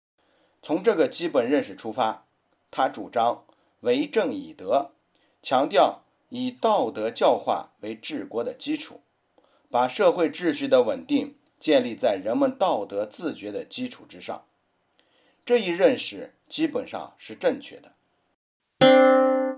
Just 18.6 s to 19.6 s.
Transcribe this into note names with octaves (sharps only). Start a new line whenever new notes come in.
C4 D4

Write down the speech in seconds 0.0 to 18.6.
从这个基本认识出发。他主张为政以德，强调以道德教化为治国的基础，把社会秩序的稳定建立在人们道德自觉的基础之上。这一认识基本上是正确的。